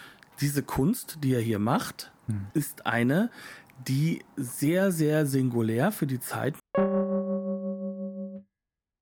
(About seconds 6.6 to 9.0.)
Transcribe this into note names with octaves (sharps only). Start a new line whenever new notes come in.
G3 C#5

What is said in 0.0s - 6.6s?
diese Kunst, die er hier macht, hm. ist eine, die sehr, sehr singulär für die Zeit